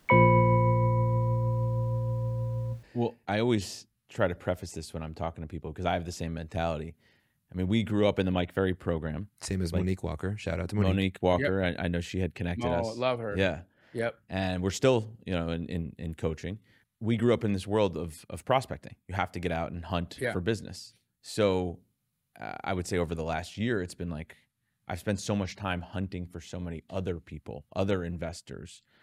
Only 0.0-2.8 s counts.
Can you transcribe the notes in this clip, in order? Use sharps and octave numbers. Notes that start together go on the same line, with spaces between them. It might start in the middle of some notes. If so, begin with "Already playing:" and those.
A#1 A#2 C5 B5 C#7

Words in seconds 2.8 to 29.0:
Well, I always try to preface this when I'm talking to people because I have the same mentality. I mean, we grew up in the Mike Ferry program. Same as Monique Walker. Shout out to Monique. Monique Walker, I, I know she had connected oh us. love her Yeah. yep and we're still you know in, in in coaching we grew up in this world of of prospecting you have to get out and hunt Yeah. for business so uh, i would say over the last year it's been like i've spent so much time hunting for so many other people other investors